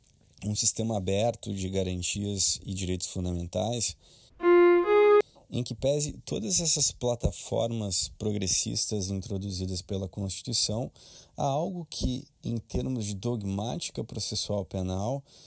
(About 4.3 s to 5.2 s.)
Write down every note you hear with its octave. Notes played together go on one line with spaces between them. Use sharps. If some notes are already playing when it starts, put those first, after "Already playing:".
F4
G#4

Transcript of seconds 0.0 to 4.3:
um sistema aberto de garantias e direitos fundamentais,